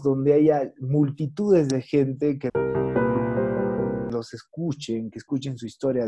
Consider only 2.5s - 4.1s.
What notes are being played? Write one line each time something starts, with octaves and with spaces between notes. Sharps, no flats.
C2 A#4
C2
A#2 B4
A#2
G3 C5
G3 B4
C2 A#4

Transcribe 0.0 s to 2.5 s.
donde haya multitudes de gente que